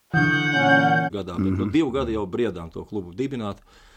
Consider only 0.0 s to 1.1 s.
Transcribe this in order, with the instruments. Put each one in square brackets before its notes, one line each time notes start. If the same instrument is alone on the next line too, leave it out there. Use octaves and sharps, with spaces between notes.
[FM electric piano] D3 E3 [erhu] F#5 [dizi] G6
[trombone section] A#2 C#4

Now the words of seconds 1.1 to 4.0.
gadā, bet mm -hmm. nu, divu gadu jau briedām to klubu dibināt.